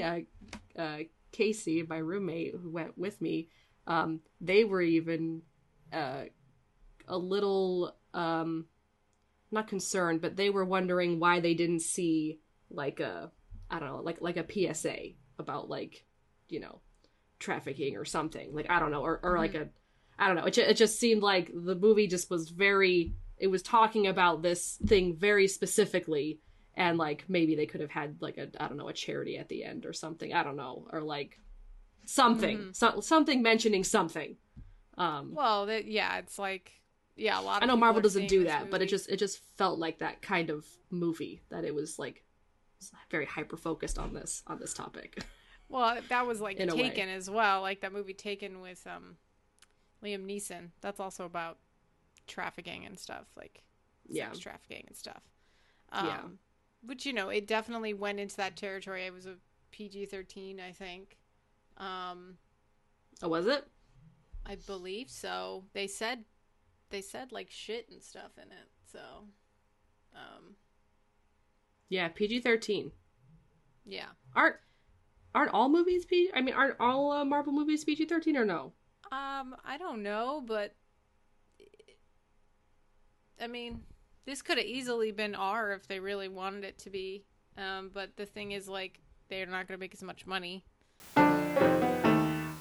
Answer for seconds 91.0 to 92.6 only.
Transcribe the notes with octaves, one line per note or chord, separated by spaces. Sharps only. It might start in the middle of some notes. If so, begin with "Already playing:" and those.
F2 D3 D4
C#4
F2 C3 D#3 C4
B3
D#2 D#3 A3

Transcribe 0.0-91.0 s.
Uh uh Casey, my roommate who went with me, um they were even uh a little um not concerned, but they were wondering why they didn't see like a I don't know, like like a PSA about like, you know, trafficking or something. Like I don't know, or or like a I don't know. It, it just seemed like the movie just was very it was talking about this thing very specifically and like maybe they could have had like a I don't know, a charity at the end or something. I don't know, or like something. So, something mentioning something. Um well that yeah it's like yeah a lot of I know Marvel doesn't do that, but it just it just felt like that kind of movie that it was like very hyper focused on this on this topic. Well, that was like In. Taken as well, like that movie Taken with um Liam Neeson. That's also about trafficking and stuff, like Yeah. sex trafficking and stuff. Um, Yeah. Which you know, it definitely went into that territory. It was a PG thirteen, I think. Um, Oh, was it? I believe so. They said they said like shit and stuff in it. So, um, Yeah, PG thirteen. yeah. Aren't aren't all movies PG? I mean, aren't all uh, Marvel movies PG thirteen or no? Um, I don't know, but I mean, this could have easily been R if they really wanted it to be. Um, but the thing is, like, they're not going to make as much money.